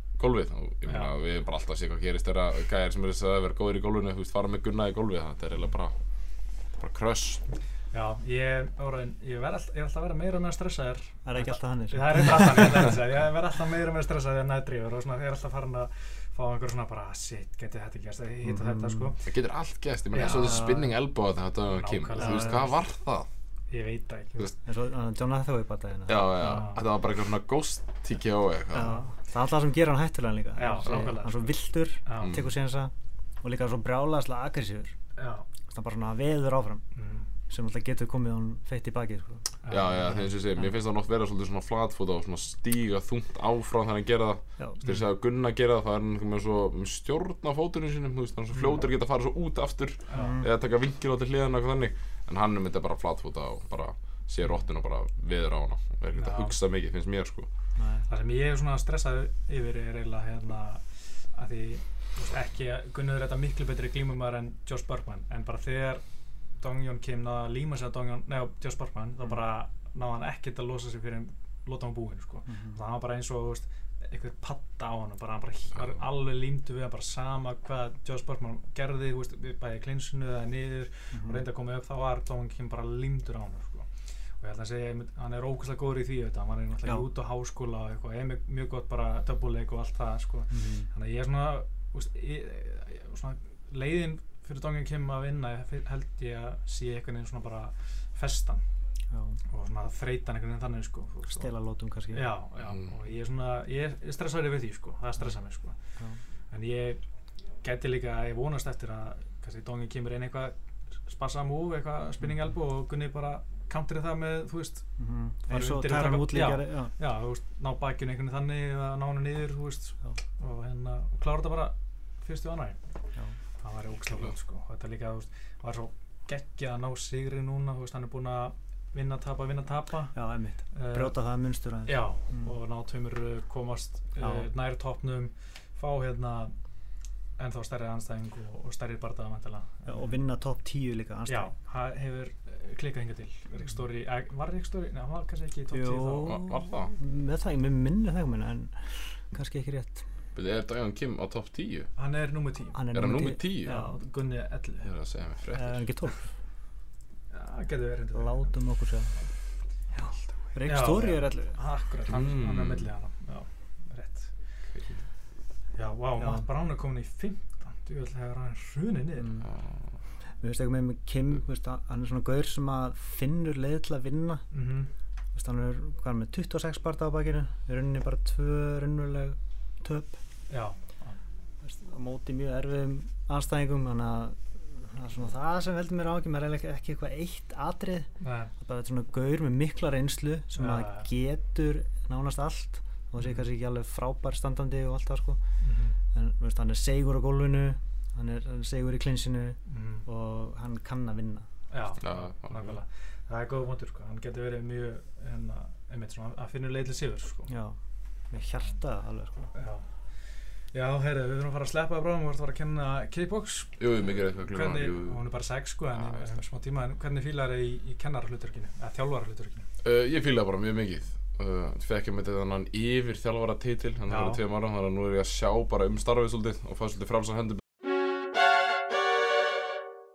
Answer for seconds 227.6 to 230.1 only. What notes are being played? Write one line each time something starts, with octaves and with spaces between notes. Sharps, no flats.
C#4 F#4
G4 C#5 F5 F#5 A5
G4 A#4 C#5 D5 F#5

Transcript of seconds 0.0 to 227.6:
gólfið. Og ég meina Já. við erum bara alltaf að sé hvað gerist þegar gæðir sem eru að vera góðir í gólfinu þú veist fara með gunna í gólfið. Þetta er eiginlega bara bara kröss já, ég, orðin, ég, ver all, ég er alltaf að vera meira og meira stressaður. Það er ekki alltaf hann Það er eitthvað alltaf, ég segja, ég verð alltaf meira og meira stressaður en næðdrýfur og svona, ég er alltaf farin að fá einhver svona bara, shit, geti þetta gerst, hitt og þetta, sko. það getur allt gæst ég Já. eins og þessi spinning elbow þetta þetta var Kim. Þú veist hvað var það? Ég veit það ekki. Eins og hann John Hathaway bataðina já já. Já. þetta var bara eitthvað svona ghost TKO eitthvað. Það er alltaf sem gerir hann hættulega líka. Já, nákvæmlega. hann er svo vildur, tekur sénsa og líka svo brjálaðslega aggressífur. Já, það er bara svona veður áfram mm, sem alltaf getur komið hún feitt í baki sko. Já, já, þegar eins og ég segi, mér finnst það nátt vera svolítið svona flatfóta og svona stíga þungt áfram þegar hann gera það. Þegar ég segja að Gunna gera það, það er hann einhvern veginn svo með stjórn á fótunum sínum, þú veist, hann er svo fljótur geta að fara svo út aftur eða taka vinkil á til hliðina eitthvað þannig. En hann er myndið bara flatfóta og bara sé rottuna bara veður á hana. Og er ekki að hugsa mikið, finnst mér sko. Nei, það sem ég er svona stressað yfir er eiginlega hérna að því ekki Gunnar þetta miklu betri glímumar en Josh Bergman en bara þegar Dongjón Kim náða að líma sig að Dongjón, neða Josh Bergman þá bara náða hann ekkert að losa sig fyrir lóta hann búinn sko. Mhm. það var bara eins og veist, einhver patta á hann bara, hann bara var alveg límdu við bara sama hvað Josh Bergman gerði veist, bæði klinsinu eða niður Mhm. og reyndi að koma upp þá var Dongjón bara límdur á hann sko. og ég held að segja, hann er ógæslega góður í því auðvitað, hann var náttúrulega Já. út á háskóla og eitthvað, er mjög, gott bara double-leik og allt það sko. Mhm. þannig að ég er svona, úst, ég, svona leiðin fyrir Dongjón Kim að vinna held ég að sé einhvern veginn svona bara festan já, og svona þreytan einhvern veginn þannig sko, veist, stela lótum kannski. Já, já, Mm. og ég er svona ég er stressaður yfir því sko, það stressa mig sko. En ég gæti líka ég vonast eftir að kannski Dongjón Kim er einn eitthvað spassa múf, eitthvað spinning elbow og Gunni bara counterið það með, þú veist Mhm. Fara eins og og Tæran taka- útlíkjari já. já, þú veist, ná bakinu einhvern veginn þannig eða ná hann niður, þú veist Já. og hérna, og klára þetta bara fyrstu annari Já. það var ógslag flott sko þetta líka, þú veist, var svo geggjað að ná sigri núna, þú veist, hann er búinn að vinna, tapa, vinna, tapa já, einmitt Eh, brjóta það munstur aðeins já, Mm. og ná tveimur uh, komast uh, Já. nær toppnum fá hérna ennþá stærri anstæðing og, og stærri bardaða mæntilega Já, og vinna topp 10 líka já, anstæðing. það hefur klikkað hingað til Rick Story, eh, var Rick Story, neða, hann var kannski ekki í topp 10 Jú, þá Var- var það? með það, með minni það minna, en kannski ekki rétt Byrju, er Dion Kim á topp 10? hann er nummer 10 hann Er hann númer númer 10? já, Gunni 11 Ég er að segja mig er fréttir hann ekki 12 Já, getur verið reyndar. látum okkur sjá Rick Já, Story já. er allir Akkurat, hann, Mm. hann er milli hana Já, rétt Já, vá, Já. Matt Brown er komin í 15 Þú vil hefur hann hrunið niður Mm. Já. Við veist ekki með með Kim, þú veist, hann er svona gaur sem að finnur leið til að vinna. Mm Þú veist, hann er hvað, er með 26 barða á bakinu í rauninni bara tvö raunuleg töp. Á móti mjög erfiðum anstæðingum þannig að það er svona það sem veldur mér ágjum er eiginlega ekki eitthvað eitt atrið Nei, það er svona gaur með mikla reynslu sem Já, að já. getur nánast allt og það sé kannski ekki alveg frábær standandi og allt það sko. Mm en þú veist, hann er segur á gólfinu hann er, er segur í klinsinu -hmm. og hann kann að vinna. Já, Já, nákvæmlega. Það er góð vondur, sko. Hann getur verið mjög, hérna, einmitt svona að finna leið til sigur, sko. Já, með hjarta alveg sko. Já. Já, heyrðu, við þurfum að fara að sleppa það bráðum, við vorum að fara að kenna kickbox Jú, jú, mikið eitthvað glima Hvernig, jú. hún er bara sex sko, en Já, smá tíma, en hvernig fílar það í, í kennarahluturkinu, eða þjálfarahluturkinu? Uh, ég fíla bara mjög mikið uh, fekk ég með þannig yfir þjálfara titil þannig að það er tveim ára þannig að nú er ég að sjá bara um starfið svolítið og fá svolítið frálsar hendur